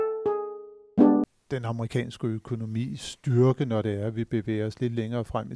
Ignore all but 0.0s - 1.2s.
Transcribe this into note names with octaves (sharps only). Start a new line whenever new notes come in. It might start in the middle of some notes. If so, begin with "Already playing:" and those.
Already playing: A4
G#4
G#3 B3 D4 G4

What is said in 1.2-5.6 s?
den amerikanske økonomi styrke, når det er, at vi bevæger os lidt længere frem i